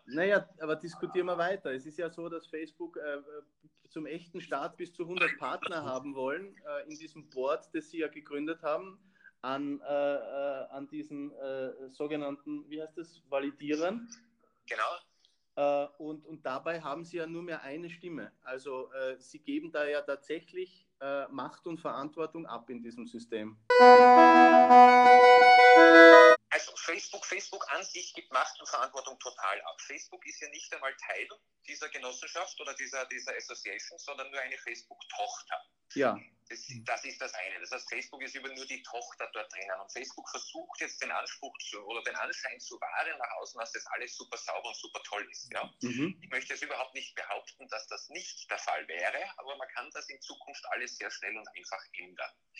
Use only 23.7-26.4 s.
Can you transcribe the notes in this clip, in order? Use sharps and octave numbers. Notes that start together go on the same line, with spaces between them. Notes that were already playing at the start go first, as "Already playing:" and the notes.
Already playing: B4
B3
B3
E4
B3
B3
B3
F#5
B4
F#5
F#5
B4
E4
B4
D#5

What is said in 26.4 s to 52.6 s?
Also Facebook, Facebook an sich gibt Macht und Verantwortung total ab. Facebook ist ja nicht einmal Teil dieser Genossenschaft oder dieser, dieser Association, sondern nur eine Facebook-Tochter. Ja. Das, das, ist das eine. Das heißt, Facebook ist über nur die Tochter dort drinnen. Und Facebook versucht jetzt den Anspruch zu, oder den Anschein zu wahren nach außen, dass das alles super sauber und super toll ist. Ja? Mhm. Ich möchte es überhaupt nicht behaupten, dass das nicht der Fall wäre, aber man kann das in Zukunft alles sehr schnell und einfach ändern.